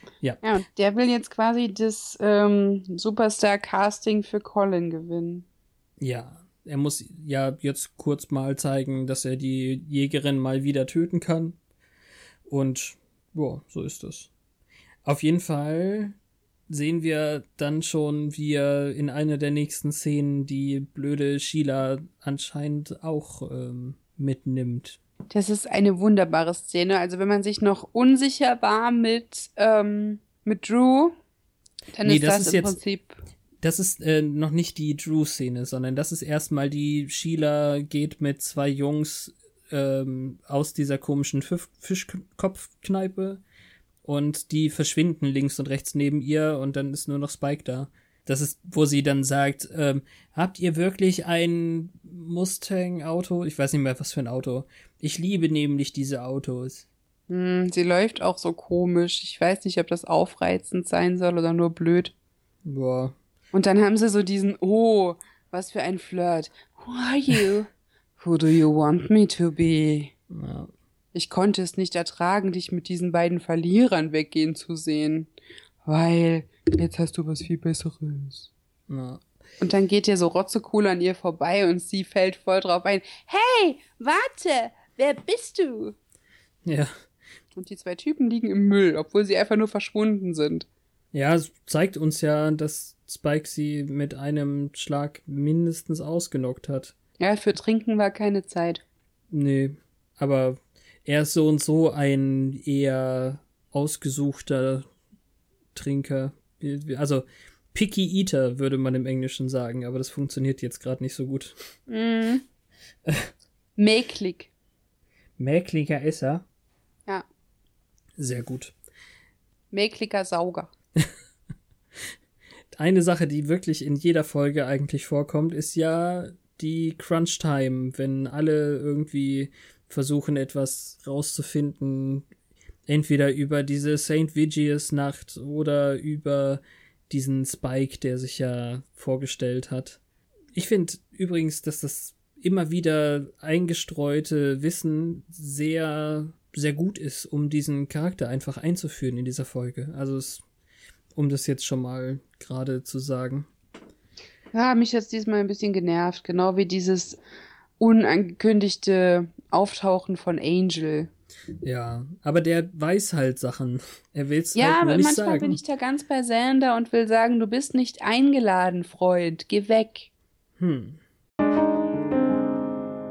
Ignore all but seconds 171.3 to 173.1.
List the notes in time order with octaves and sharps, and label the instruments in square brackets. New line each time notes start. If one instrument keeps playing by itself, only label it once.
[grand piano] G#3 [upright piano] D4
[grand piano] D#4
D#4
D3
[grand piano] D3 [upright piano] C4
[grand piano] G#3